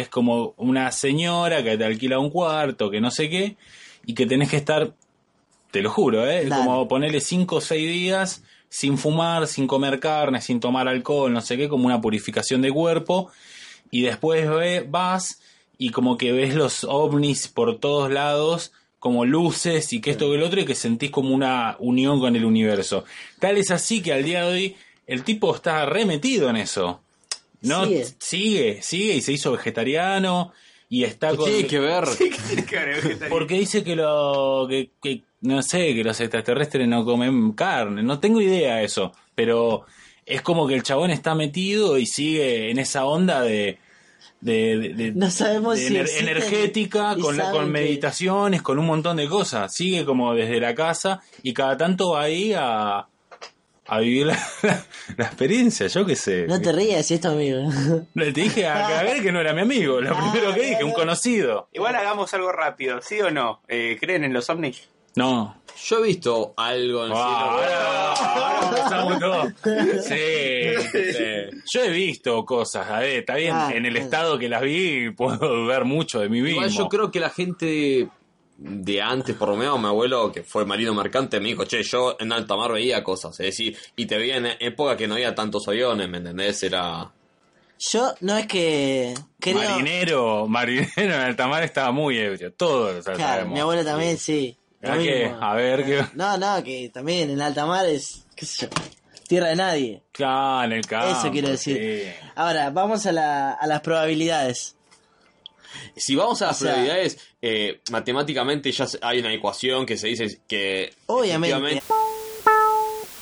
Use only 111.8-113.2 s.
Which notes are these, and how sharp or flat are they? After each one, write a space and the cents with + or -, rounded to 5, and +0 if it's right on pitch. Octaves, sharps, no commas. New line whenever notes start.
A4 -5
A4 -25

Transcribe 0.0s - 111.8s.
es como una señora que te alquila un cuarto, que no sé qué, y que tenés que estar, te lo juro, ¿eh? Como ponerle 5 o 6 días sin fumar, sin comer carne, sin tomar alcohol, no sé qué, como una purificación de cuerpo. Y después ve- vas y como que ves los ovnis por todos lados, como luces y que esto que el otro, y que sentís como una unión con el universo. Tal es así que al día de hoy el tipo está remetido en eso. No, Sigue. sigue, sigue y se hizo vegetariano y está ¿Qué con... tiene que ver? ¿Qué tiene que ver el vegetariano? Porque dice que lo que, que no sé, que los extraterrestres no comen carne, no tengo idea de eso, pero es como que el chabón está metido y sigue en esa onda de de, de- de- No sabemos de si ener- energética y con la- con que- meditaciones, con un montón de cosas. Sigue como desde la casa y cada tanto va ahí a a vivir la, la experiencia, yo qué sé. No te rías, si es tu amigo. Te dije a, a ver que no era mi amigo, lo Ah, primero que dije, un conocido. Igual hagamos algo rápido, ¿sí o no? Eh, ¿Creen en los ovnis? No, Yo he visto algo en el Ah, cielo. ahora- ahora empezamos todo. Sí, sí. Yo he visto cosas, a ver, está bien, Ah, en el estado que las vi puedo dudar mucho de mismo. Igual yo creo que la gente de antes, por lo menos mi abuelo, que fue marino mercante, me dijo, che, yo en alta mar veía cosas, es decir, y te veía en época que no había tantos aviones, ¿me entendés? Era... Yo no es que creo. Marinero, marinero en alta mar estaba muy ebrio, todos lo Claro, sabemos. mi abuelo también, sí. Lo ¿A qué? mismo. A ver, ¿qué? No, no, que también en alta mar es, qué sé yo, tierra de nadie. Claro, en el campo. Eso quiero decir. sí. Ahora, vamos a, la, a las probabilidades. Si vamos a las O sea- probabilidades, eh, matemáticamente ya hay una ecuación que se dice que... Obviamente